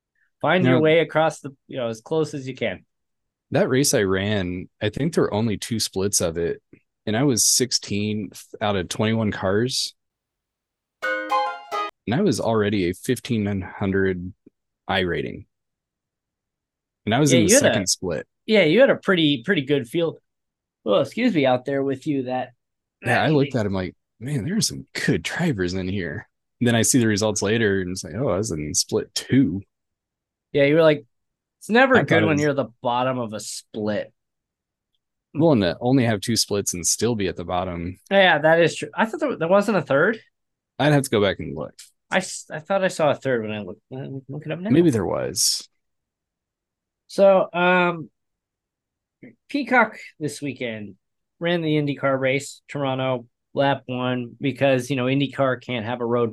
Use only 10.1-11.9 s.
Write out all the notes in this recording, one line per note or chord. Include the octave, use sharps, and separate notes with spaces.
D#4 C5 F#6
C5 G#5 C6
F5
E4 G#4 D#5 D#6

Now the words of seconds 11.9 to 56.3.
and I was already a 1500 I rating, and I was Yeah, in the had a- second split. yeah you had a pretty pretty good field well excuse me out there with you that Yeah, I looked at him like, man, there are some good drivers in here. And then I see the results later, and it's like, oh, I was in split two. yeah you were like it's never I good when was- you're the bottom of a split Well, and to only have two splits and still be at the bottom. yeah that is true i thought there, there wasn't a third I'd have to go back and look. I, I thought i saw a third when i looked look it up now Maybe there was. So, um, Peacock this weekend ran the IndyCar race, Toronto lap one, because you know IndyCar can't have a road